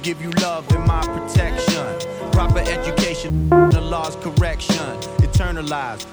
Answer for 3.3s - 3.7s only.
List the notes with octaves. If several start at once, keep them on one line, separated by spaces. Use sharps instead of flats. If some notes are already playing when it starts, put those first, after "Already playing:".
Already playing: D#2 D#3
F4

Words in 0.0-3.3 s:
give you love and my protection. Proper education,